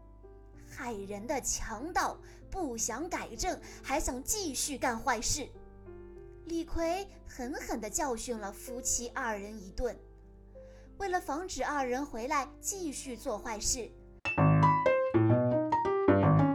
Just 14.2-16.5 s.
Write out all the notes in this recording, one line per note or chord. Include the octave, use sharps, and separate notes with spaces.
E7
G#1
B5
C5
A2
B2
D#4
A#5
G4
G2
G#1
C#4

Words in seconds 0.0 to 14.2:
害人的强盗不想改正，还想继续干坏事。李逵狠狠地教训了夫妻二人一顿。为了防止二人回来继续做坏事，